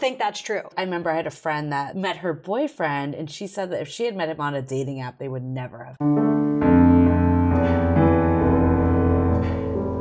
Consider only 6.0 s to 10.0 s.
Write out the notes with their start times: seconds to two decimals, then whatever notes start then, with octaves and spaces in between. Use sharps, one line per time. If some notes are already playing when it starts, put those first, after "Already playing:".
Already playing: D3
6.17 A3
6.61 F2
7.06 F2
7.51 E2
7.96 E3
8.41 F1
8.86 F1
9.30 A2
9.75 G3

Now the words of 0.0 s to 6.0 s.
think that's true. I remember I had a friend that met her boyfriend, and she said that if she had met him on a dating app, they would never have.